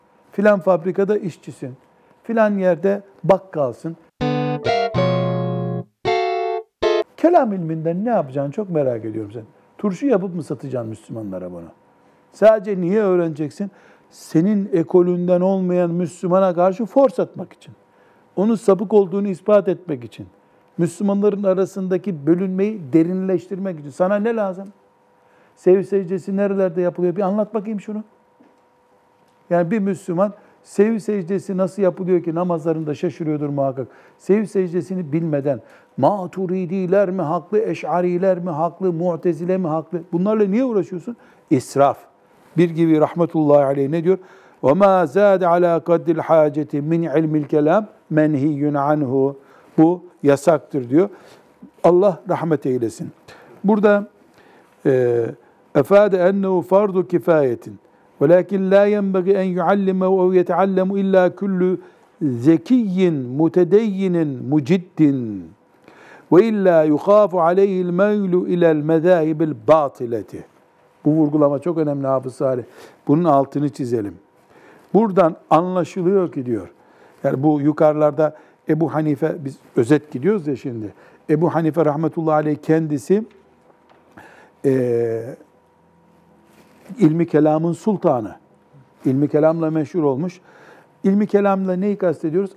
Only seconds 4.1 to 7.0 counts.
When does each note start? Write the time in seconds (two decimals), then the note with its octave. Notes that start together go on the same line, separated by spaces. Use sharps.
4.21 D3 B3
4.65 G3 F#4 A#4 C5 E5 F5
4.94 B2 F3 G#3 C#5
6.05 F#4 G4 A4 F5
6.83 F4 G#4 A4 D#5 E5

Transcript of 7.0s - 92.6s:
Kelam ilminden ne yapacağını çok merak ediyorum sen. Turşu yapıp mı satacaksın Müslümanlara bunu? Sadece niye öğreneceksin? Senin ekolünden olmayan Müslümana karşı force atmak için. Onun sapık olduğunu ispat etmek için. Müslümanların arasındaki bölünmeyi derinleştirmek için. Sana ne lazım? Sev secdesi nerelerde yapılıyor? Bir anlat bakayım şunu. Yani bir Müslüman sev secdesi nasıl yapılıyor ki namazlarında şaşırıyordur muhakkak. Sev secdesini bilmeden maturidiler mi haklı, eş'ariler mi haklı, mu'tezile mi haklı? Bunlarla niye uğraşıyorsun? İsraf. Bir gibi rahmetullahi aleyh ne diyor? وَمَا زَادَ عَلَى قَدِّ الْحَاجَةِ مِنْ عِلْمِ الْكَلَامِ مَنْهِيٌّ anhu. Bu yasaktır diyor. Allah rahmet eylesin. Burada efade ennehu fardu kifayetin. Velakin la yenbagi en yuallimehu ev yeteallemu illa kullu zekiyyin, mutedeyyinin, muciddin. Ve illa yukhafu aleyhi'l meylu ila'l mezahibil batileti. Bu vurgulama çok önemli Hafız Salih. Bunun altını çizelim. Buradan anlaşılıyor ki diyor. Yani bu yukarılarda Ebu Hanife, biz özet gidiyoruz ya şimdi. Ebu Hanife rahmetullahi aleyh kendisi e, ilmi kelamın sultanı. İlmi kelamla meşhur olmuş. İlmi kelamla neyi kastediyoruz?